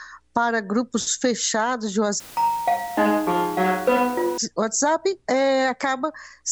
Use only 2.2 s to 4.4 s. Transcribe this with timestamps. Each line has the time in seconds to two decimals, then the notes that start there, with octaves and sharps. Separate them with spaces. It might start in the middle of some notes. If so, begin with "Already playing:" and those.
2.37 A#5
2.68 F5
2.97 G#3 D#4
3.27 F3 G#4
3.57 F#3 F5
3.87 B3 B4
4.17 F4